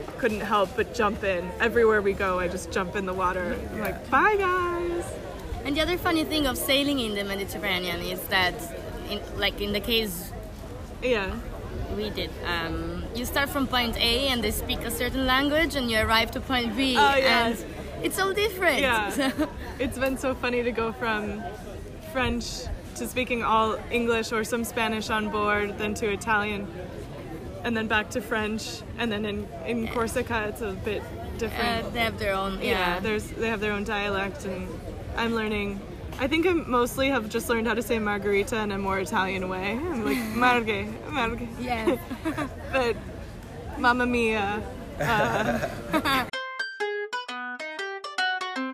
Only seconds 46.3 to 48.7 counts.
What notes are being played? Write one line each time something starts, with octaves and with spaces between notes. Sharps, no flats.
C5
G6
G#4
B4
B3
D#4
G4
D5
F#4
F#4
C4